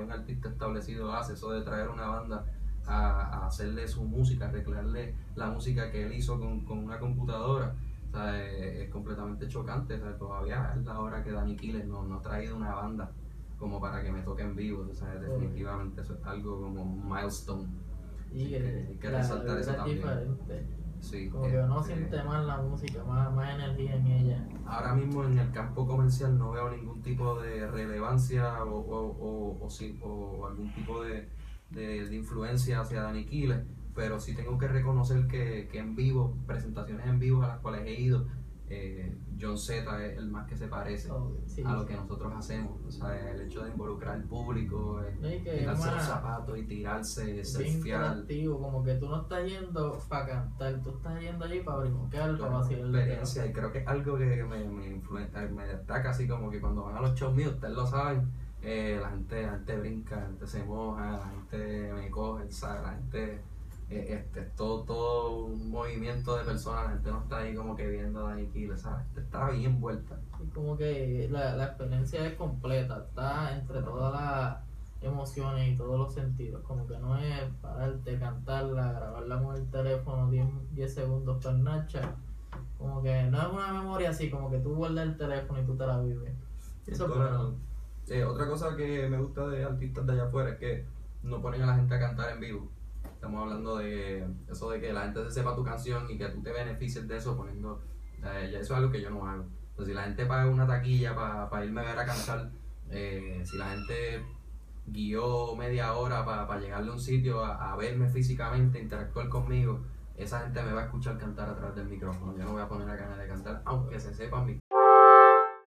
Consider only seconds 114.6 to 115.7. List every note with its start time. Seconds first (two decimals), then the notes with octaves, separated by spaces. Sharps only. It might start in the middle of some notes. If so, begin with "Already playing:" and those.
114.74 G4 A4 C5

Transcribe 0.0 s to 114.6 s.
un artista establecido hace, eso de traer una banda a, a hacerle su música, a recrearle la música que él hizo con, con una computadora. O sea, es, es completamente chocante. o sea, todavía es la hora que Danny Killer no, no ha traído una banda como para que me toque en vivo. O sea, definitivamente eso es algo como un milestone. Y que, hay que la resaltar eso vibra es también. diferente. Sí, Como que uno este, siente más la música, más, más energía en ella. Ahora mismo en el campo comercial no veo ningún tipo de relevancia o, o, o, o algún tipo de, de, de influencia hacia Danny Killer, pero sí tengo que reconocer que, que en vivo, presentaciones en vivo a las cuales he ido, eh, John Z es el más que se parece Oh, sí, a lo sí. que nosotros hacemos. O sea, el hecho de involucrar al público, eh, quitarse los zapatos y tirarse, surfear. interactivo, como que tú no estás yendo para cantar, tú estás yendo allí para brincar, para vacilar experiencia y creo que es algo que me, me, influen- eh, me destaca así como que cuando van a los shows míos, ustedes lo saben, eh, la gente la gente brinca, la gente se moja, la gente me coge, ¿sabes? la gente eh, este, es todo, todo un movimiento de personas, la gente no está ahí como que viendo a ¿sabes? La gente está bien vuelta. Y como que la, la experiencia es completa, está entre todas las emociones y todos los sentidos. Como que no es pararte, cantarla, grabarla con el teléfono 10, 10 segundos por Nacha. Como que no es una memoria así, como que tú guardas el teléfono y tú te la vives. Eso es Entonces, bueno. eh, otra cosa que me gusta de artistas de allá afuera es que no ponen a la gente a cantar en vivo. Estamos hablando de eso de que la gente se sepa tu canción y que tú te beneficies de eso poniendo. eh, eso es algo que yo no hago. Entonces, si la gente paga una taquilla para irme a ver a cantar, eh, si la gente guió media hora para llegarle a un sitio, a, a verme físicamente, interactuar conmigo, esa gente me va a escuchar cantar a través del micrófono. Yo no voy a poner la gana de cantar, aunque se sepan mis